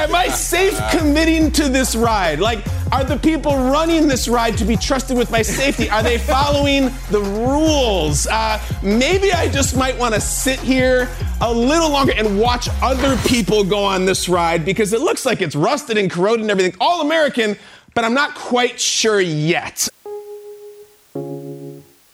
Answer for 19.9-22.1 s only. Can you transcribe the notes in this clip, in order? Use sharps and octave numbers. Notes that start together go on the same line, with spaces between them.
G#4
D3 C#4 F4 G#4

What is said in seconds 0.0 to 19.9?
Am I safe committing to this ride? Like, are the people running this ride to be trusted with my safety? Are they following the rules? Uh, maybe I just might want to sit here a little longer and watch other people go on this ride because it looks like it's rusted and corroded and everything. All American, but I'm not quite sure yet.